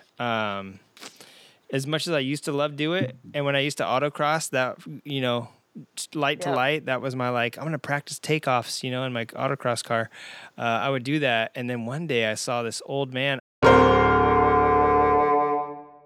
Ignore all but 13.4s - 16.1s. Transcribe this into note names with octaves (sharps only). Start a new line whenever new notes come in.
D1 D3 A#4 C5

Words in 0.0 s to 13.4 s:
um, as much as I used to love do it, and when I used to autocross, that you know, light to light, that was my like. I'm gonna practice takeoffs, you know, in my autocross car. Uh, I would do that, and then one day I saw this old man.